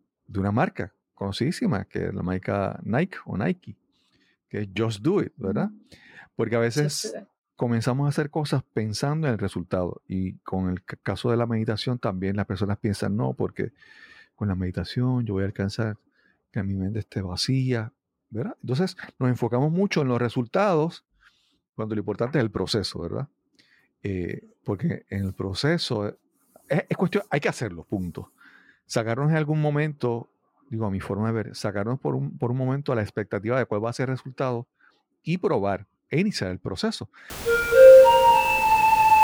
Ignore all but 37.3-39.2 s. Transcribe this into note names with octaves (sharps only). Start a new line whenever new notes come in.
A#4
C5
A#5
A5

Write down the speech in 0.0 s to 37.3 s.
de una marca conocidísima, que es la marca Nike o Nike, que es Just Do It, ¿verdad? Porque a veces comenzamos a hacer cosas pensando en el resultado. Y con el caso de la meditación también las personas piensan, no, porque con la meditación yo voy a alcanzar que mi mente esté vacía, ¿verdad? Entonces nos enfocamos mucho en los resultados cuando lo importante es el proceso, ¿verdad? Eh, porque en el proceso es, cuestión, hay que hacerlo, punto. Sacarnos en algún momento, digo, a mi forma de ver, sacarnos por un, por un momento a la expectativa de cuál va a ser el resultado y probar e iniciar el proceso.